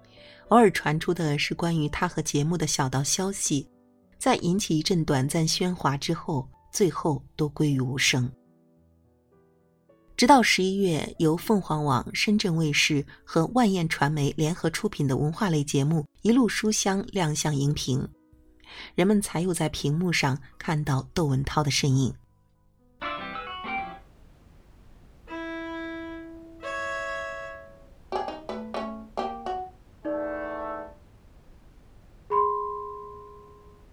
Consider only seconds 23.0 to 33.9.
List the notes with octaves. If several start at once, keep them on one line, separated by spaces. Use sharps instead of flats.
D4 E4 F4 D5 E5
E3 G3 C4 G4
G#3 B4 E6
F#4
A3 C4 G4 A#4 G5
F3 F#3 C#4 E4 G4
E4
C#5 E5
G4 G#4
D#4
A3 B4
A3 C#4
A#3 G4
F#4
E2 A3 D#4 D5
G#4 B5 C6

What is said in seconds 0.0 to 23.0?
偶尔传出的是关于他和节目的小道消息，在引起一阵短暂喧哗之后，最后都归于无声。直到十一月，由凤凰网、深圳卫视和万燕传媒联合出品的文化类节目《一路书香》亮相荧屏。人们才又在屏幕上看到窦文涛的身影。